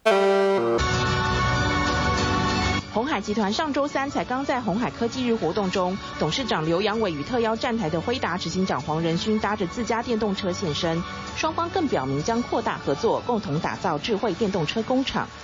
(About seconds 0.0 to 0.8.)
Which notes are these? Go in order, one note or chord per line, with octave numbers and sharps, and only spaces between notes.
A3
G3
A#2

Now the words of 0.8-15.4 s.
鸿海集团上周三才刚在鸿海科技日活动中，董事长刘扬伟与特邀站台的辉达执行长黄仁勋搭着自家电动车现身，双方更表明将扩大合作，共同打造智慧电动车工厂。